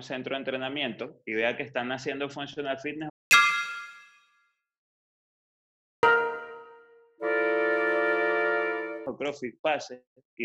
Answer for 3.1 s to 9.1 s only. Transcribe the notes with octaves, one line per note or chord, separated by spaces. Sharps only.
D6 F6 G#6 C7 D#7 E7
A#4
F3 E4 A4 A#4 D5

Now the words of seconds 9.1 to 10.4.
o CrossFit, pase y